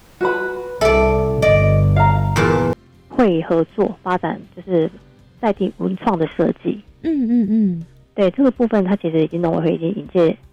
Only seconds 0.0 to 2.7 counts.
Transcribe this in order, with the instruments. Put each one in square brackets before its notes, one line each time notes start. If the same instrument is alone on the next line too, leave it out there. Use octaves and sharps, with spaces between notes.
[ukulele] F#4 B4 B5
[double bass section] C2 [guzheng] A4 D5 [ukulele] E5
[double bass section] G1 [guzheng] D5 [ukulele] D#5
[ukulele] F5 A#5
[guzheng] E2 A#2 A5